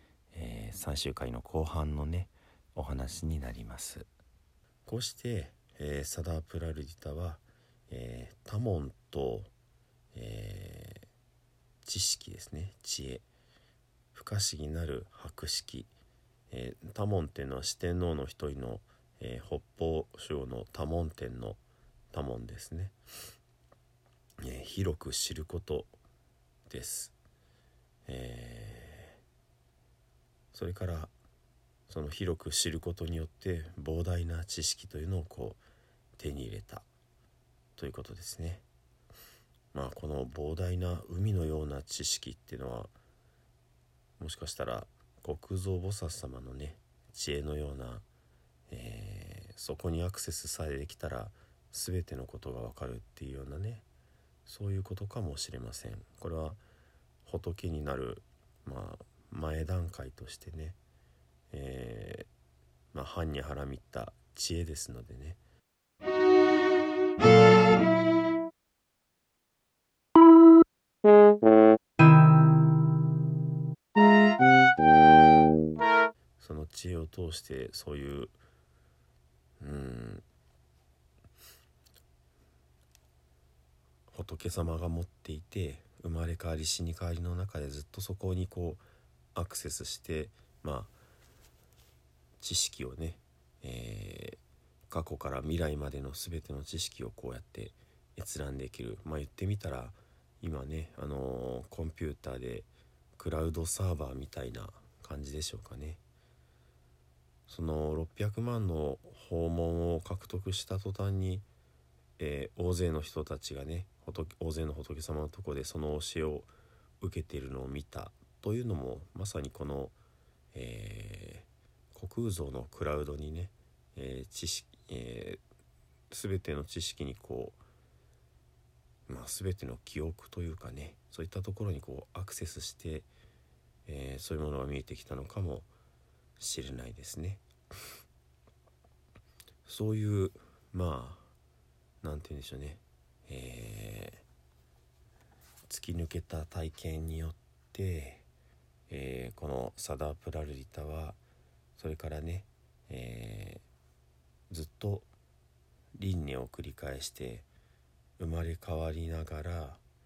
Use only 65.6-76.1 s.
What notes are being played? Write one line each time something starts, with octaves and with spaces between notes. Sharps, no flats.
D#4 F#4
A#2 F#3 A4 F5
E4
E4
G#3
A2
C3 D#3 C4 E4 E6 D#7
G#3 F4 E5 A#5
C3 F#5
D#2 G5
A3 E4 A#4